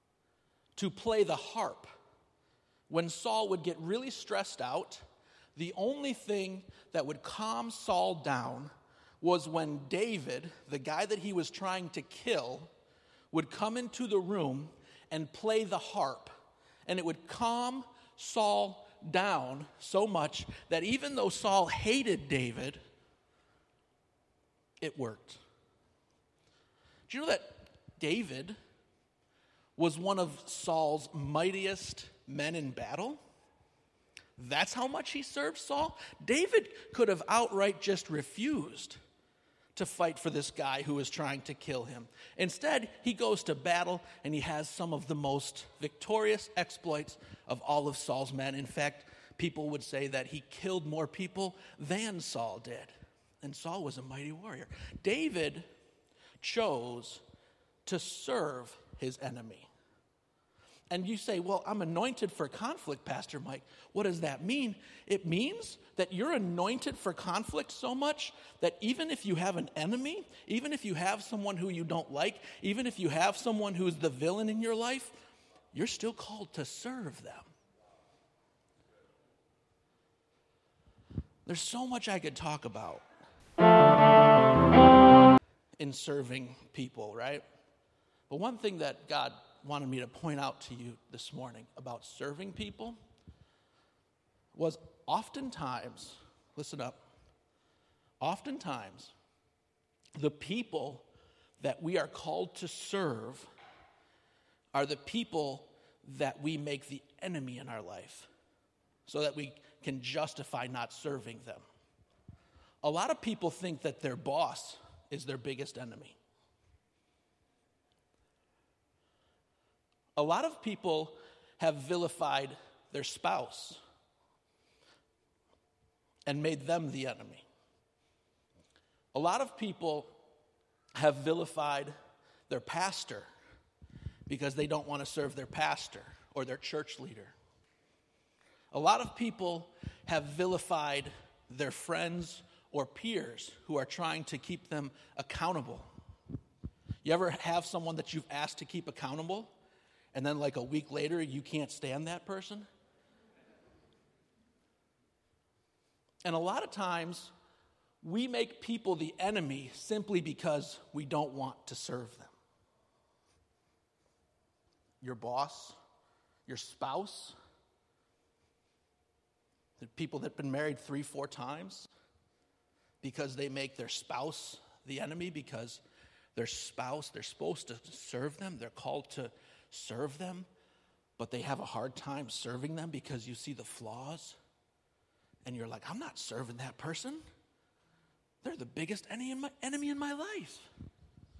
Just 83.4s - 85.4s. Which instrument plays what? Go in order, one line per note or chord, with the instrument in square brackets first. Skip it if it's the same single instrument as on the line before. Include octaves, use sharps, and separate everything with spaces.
[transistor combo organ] F3 [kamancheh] A3
[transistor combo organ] D3
[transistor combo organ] D3 [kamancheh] A3
[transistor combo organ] D3
C3
E2
[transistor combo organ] G3 [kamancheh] C4
[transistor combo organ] G3
C3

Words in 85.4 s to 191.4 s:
in serving people, right? But one thing that God wanted me to point out to you this morning about serving people was oftentimes, listen up, oftentimes the people that we are called to serve are the people that we make the enemy in our life so that we can justify not serving them. A lot of people think that their boss is their biggest enemy. A lot of people have vilified their spouse and made them the enemy. A lot of people have vilified their pastor because they don't want to serve their pastor or their church leader. A lot of people have vilified their friends or peers who are trying to keep them accountable. You ever have someone that you've asked to keep accountable, and then like a week later, you can't stand that person? And a lot of times, we make people the enemy simply because we don't want to serve them. Your boss, your spouse, the people that have been married three, four times, because they make their spouse the enemy, because their spouse, they're supposed to serve them, they're called to serve them, but they have a hard time serving them because you see the flaws and you're like, I'm not serving that person. They're the biggest enemy in my, life.